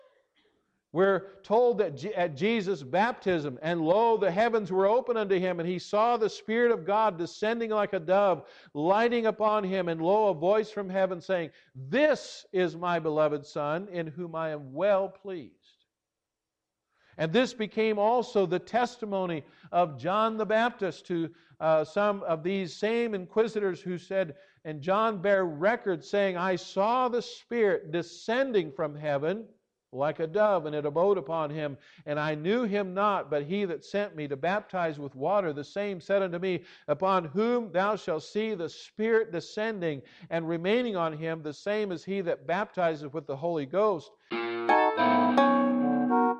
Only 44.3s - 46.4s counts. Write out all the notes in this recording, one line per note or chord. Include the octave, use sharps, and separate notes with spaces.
A#3 F4
D#4 F#4 A4 G#5 A5
A2 A#3 B3 D#4 E4 C5
C#4 C#5
D3
F#4 A#4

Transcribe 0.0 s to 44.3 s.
We're told that at Jesus' baptism, and lo, the heavens were open unto him, and he saw the Spirit of God descending like a dove, lighting upon him, and lo, a voice from heaven saying, This is my beloved Son, in whom I am well pleased. And this became also the testimony of John the Baptist to uh, some of these same inquisitors who said, and John bare record saying, I saw the Spirit descending from heaven like a dove, and it abode upon him. And I knew him not, but he that sent me to baptize with water, the same said unto me, Upon whom thou shalt see the Spirit descending and remaining on him, the same as he that baptizeth with the Holy Ghost.